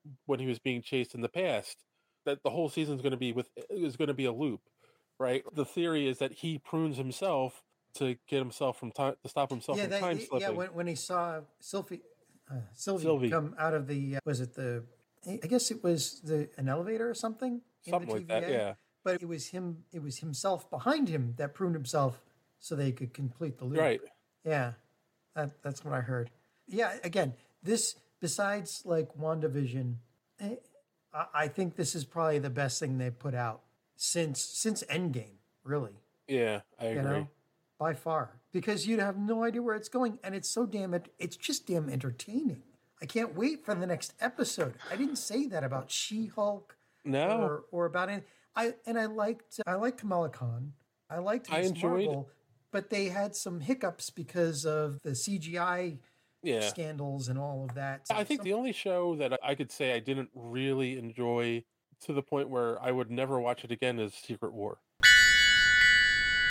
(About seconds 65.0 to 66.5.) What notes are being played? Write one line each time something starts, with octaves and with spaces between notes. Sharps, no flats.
F#6 G#6 A6 B6 C#7 F#7
B6